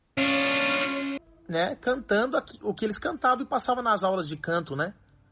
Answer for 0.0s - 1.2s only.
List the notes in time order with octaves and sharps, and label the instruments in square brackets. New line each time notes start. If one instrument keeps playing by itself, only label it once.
[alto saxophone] C#4 [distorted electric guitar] D4 F4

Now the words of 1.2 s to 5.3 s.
né, cantando o que eles cantavam e passavam nas aulas de canto, né?